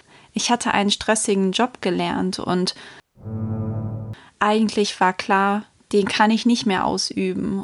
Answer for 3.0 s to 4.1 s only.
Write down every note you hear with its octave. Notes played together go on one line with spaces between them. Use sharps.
G1 A2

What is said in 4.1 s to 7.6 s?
eigentlich war klar, den kann ich nicht mehr ausüben.